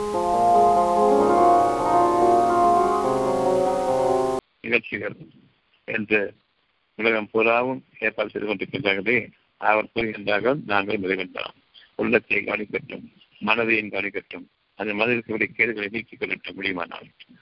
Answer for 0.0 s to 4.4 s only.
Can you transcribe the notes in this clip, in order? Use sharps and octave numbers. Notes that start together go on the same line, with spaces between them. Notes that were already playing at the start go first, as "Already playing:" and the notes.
Already playing: G#3
F3
A#2
G#3
F3
G#3 C4
C#4
A#2 D#4
F4
A#2 F#4
A#2
F#4
F3
D#4
F4
A#2
A#2 F#4
A#2
F4
G#3
F#4
G#3
C3 G#4
F#3
F#3
F#3
C3
C3